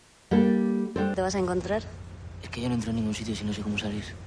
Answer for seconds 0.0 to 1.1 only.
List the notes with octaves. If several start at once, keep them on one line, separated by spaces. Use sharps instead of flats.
G3 A#3 D4 A4
G3 D4 A4 C5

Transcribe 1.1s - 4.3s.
te vas a encontrar? Es que yo no entro en ningún sitio si no sé cómo salir.